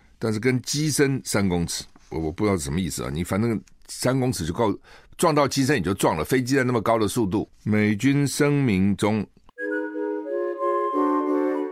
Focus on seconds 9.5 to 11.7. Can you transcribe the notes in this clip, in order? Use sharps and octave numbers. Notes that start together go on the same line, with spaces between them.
D#4 G#4 B4 G#6
F#6
D#4 G#4 B4
F4 G#4 C#5
F4 G#4 C#5 C6
D4 F#4 A4 C5
D4 F#4 A4 C5
B5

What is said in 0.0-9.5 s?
但是跟机身三公尺，我我不知道什么意思啊，你反正。三公尺就够撞到机身，你就撞了。飞机在那么高的速度，美军声明中，